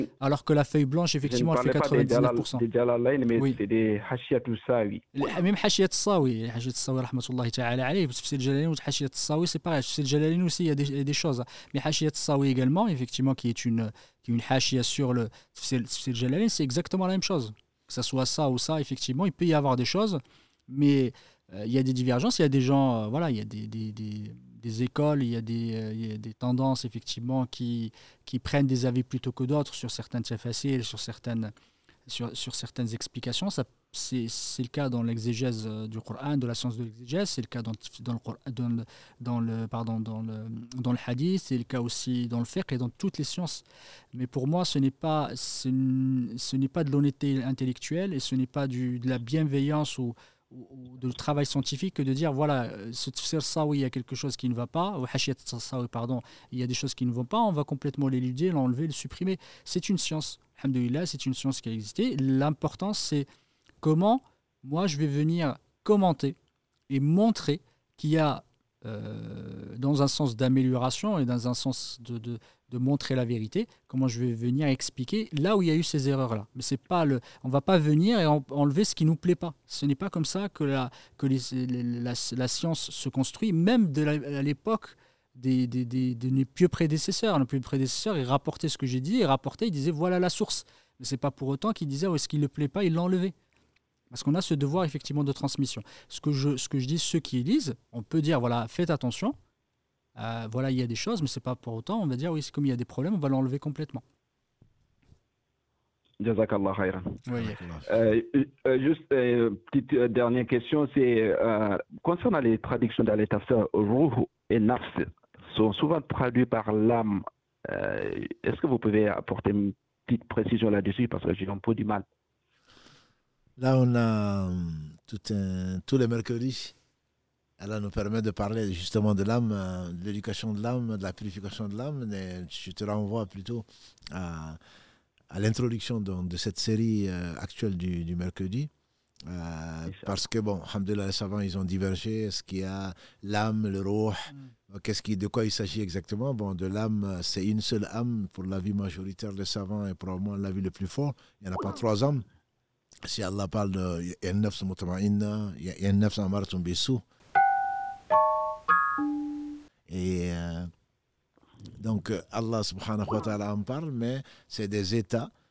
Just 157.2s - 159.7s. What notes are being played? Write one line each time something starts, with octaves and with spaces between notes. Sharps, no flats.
F#5 G5 F#6
D#5 A5 C#6
C#6 D#6 F6 G#6
D4